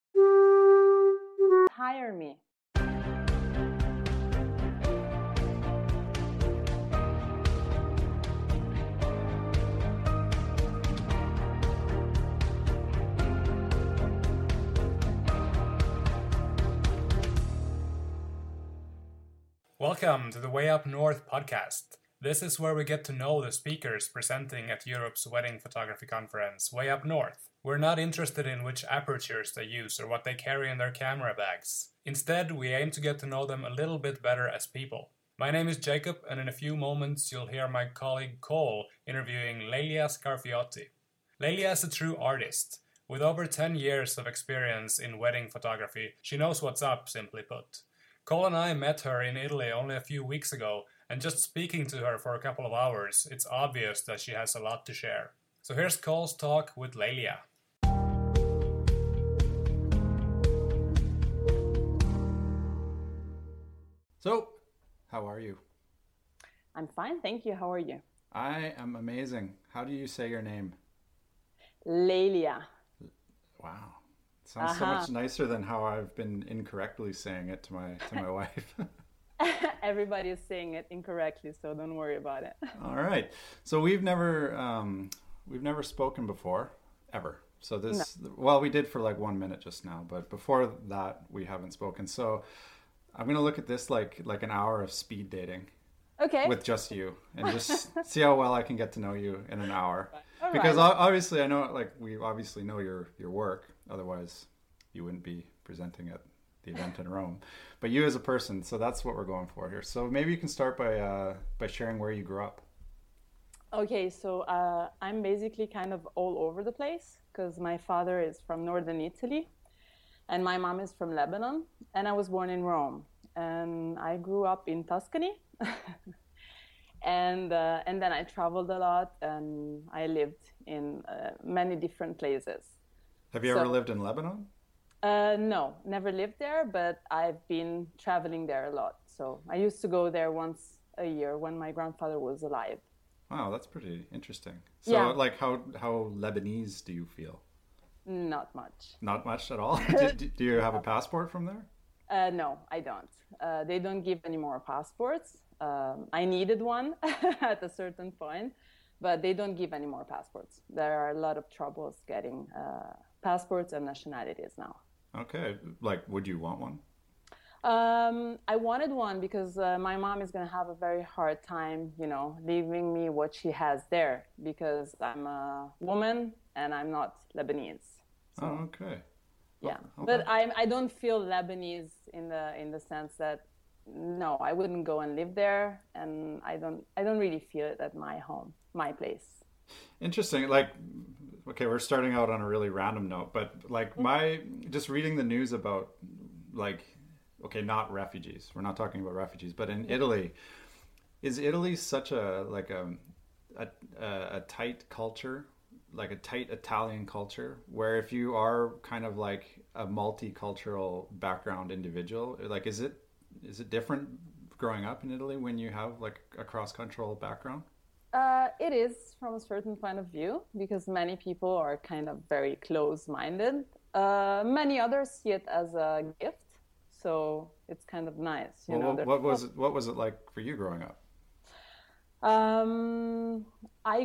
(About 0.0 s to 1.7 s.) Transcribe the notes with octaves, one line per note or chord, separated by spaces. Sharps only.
G4
G4
F#4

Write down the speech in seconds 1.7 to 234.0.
hire me. Welcome to the Way Up North podcast. This is where we get to know the speakers presenting at Europe's wedding photography conference, Way Up North. We're not interested in which apertures they use or what they carry in their camera bags. Instead, we aim to get to know them a little bit better as people. My name is Jacob, and in a few moments you'll hear my colleague Cole interviewing Lelia Scarfiotti. Lelia is a true artist. With over 10 years of experience in wedding photography, she knows what's up, simply put. Cole and I met her in Italy only a few weeks ago, and just speaking to her for a couple of hours, it's obvious that she has a lot to share. So here's Cole's talk with Lelia. So, how are you? I'm fine, thank you. How are you? I am amazing. How do you say your name? Lelia. Wow. Sounds so Uh-huh. much nicer than how I've been incorrectly saying it to my to my wife. Everybody is saying it incorrectly, so don't worry about it. All right. So we've never um, we've never spoken before ever. So this well we did for like 1 minute just now, but before that we haven't spoken. So I'm going to look at this like like an hour of speed dating Okay. with just you and just see how well I can get to know you in an hour. All because right. obviously I know like we obviously know your your work otherwise you wouldn't be presenting at the event in Rome. But you as a person, so that's what we're going for here. So maybe you can start by uh, by sharing where you grew up. Okay, so uh, I'm basically kind of all over the place because my father is from northern Italy and my mom is from Lebanon, and I was born in Rome. And I grew up in Tuscany. and, uh, and then I traveled a lot and I lived in uh, many different places. Have you So- ever lived in Lebanon? Uh, no, never lived there, but I've been traveling there a lot. So I used to go there once a year when my grandfather was alive. Wow, that's pretty interesting. So Yeah. like how how Lebanese do you feel? Not much. Not much at all. do, do- do you have a passport from there? Uh, no, I don't. Uh, they don't give any more passports. Um, I needed one at a certain point, but they don't give any more passports. There are a lot of troubles getting uh, passports and nationalities now. Okay. Like would you want one? Um, I wanted one because uh, my mom is going to have a very hard time, you know, leaving me what she has there because I'm a woman and I'm not Lebanese. oh, okay. Yeah, okay. but I I don't feel Lebanese in the in the sense that no, I wouldn't go and live there, and I don't I don't really feel it at my home, my place. Interesting. Like, okay, we're starting out on a really random note, but like mm-hmm. my just reading the news about like, okay, not refugees. We're not talking about refugees, but in mm-hmm. Italy, is Italy such a like a a, a, a tight culture, like a tight Italian culture, where if you are kind of like a multicultural background individual, like is it is it different growing up in Italy when you have like a cross cultural background? Uh, it is from a certain point of view because many people are kind of very close-minded. Uh, many others see it as a gift, so it's kind of nice. You Well, know, what, what was it, what was it like for you growing up? Um, I